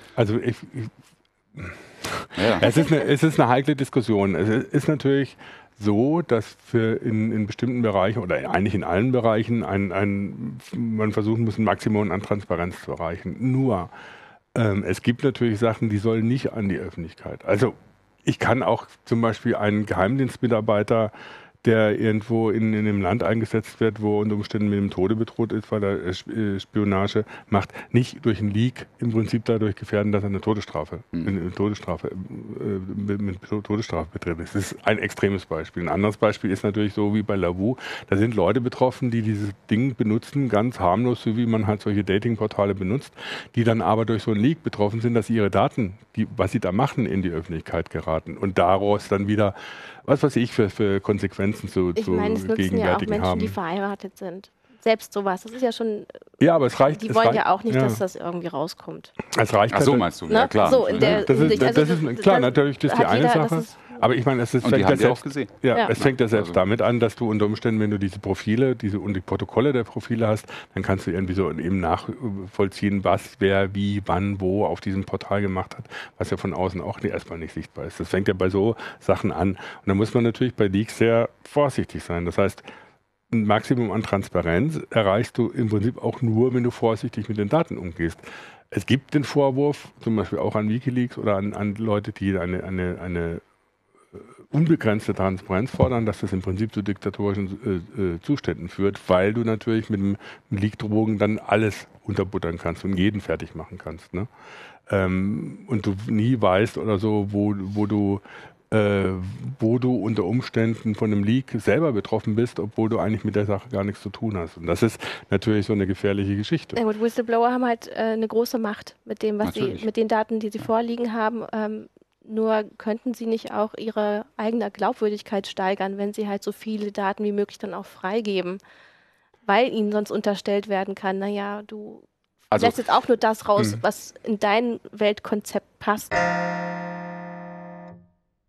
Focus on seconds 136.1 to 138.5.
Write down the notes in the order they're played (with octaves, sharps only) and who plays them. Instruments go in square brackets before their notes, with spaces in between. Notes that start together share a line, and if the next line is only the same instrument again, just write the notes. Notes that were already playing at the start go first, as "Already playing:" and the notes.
[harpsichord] G#2 F3 F5